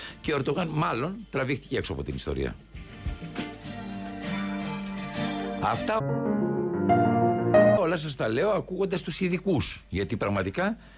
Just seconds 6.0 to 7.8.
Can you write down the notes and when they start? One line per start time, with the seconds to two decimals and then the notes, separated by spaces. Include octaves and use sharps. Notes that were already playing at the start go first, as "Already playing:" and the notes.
Already playing: C#3
6.09 A#3
6.25 G#3
6.41 F3
6.57 F3
6.73 G2
6.89 A#2 F5
7.05 A#3
7.22 F3
7.38 A#2
7.54 G#3 D#5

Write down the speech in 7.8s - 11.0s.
όλα σας τα λέω ακούγοντας τους ειδικούς, γιατί πραγματικά